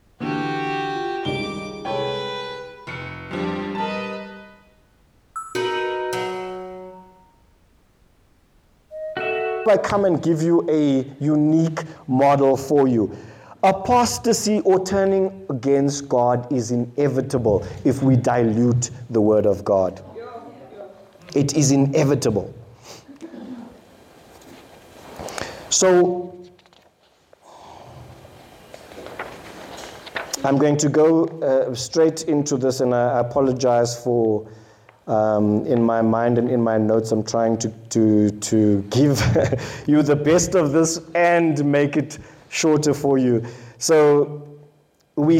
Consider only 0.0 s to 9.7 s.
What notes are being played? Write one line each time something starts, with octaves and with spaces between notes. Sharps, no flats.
D3 E3 F#4 G4
F4
C#2 D#3 G3 D6 G7
C2 G#3 A4 B4 C#5 G5
F1 C#7
F2 F3 G3 D4
A#4 B4 D#5 A5
E6
D#4 F#4 A#4 B4
F#3
D#5
F#4 A4 E5